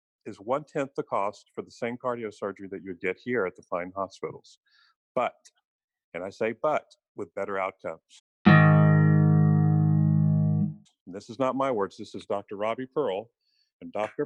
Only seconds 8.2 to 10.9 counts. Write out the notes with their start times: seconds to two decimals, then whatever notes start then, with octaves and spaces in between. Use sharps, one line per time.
8.46 G#2 D#3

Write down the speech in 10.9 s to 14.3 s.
And this is not my words. This is Dr. Robbie Pearl, and Dr.